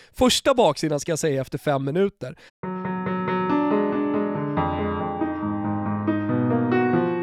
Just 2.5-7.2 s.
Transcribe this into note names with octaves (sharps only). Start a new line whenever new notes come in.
F#3
F#3
F#3
F#3
D4
G#3
D4
G#3
D3
F2
G#3
F2
D#4
G#2
G#2
G#2
D#4
B2
A#3
F#4
F3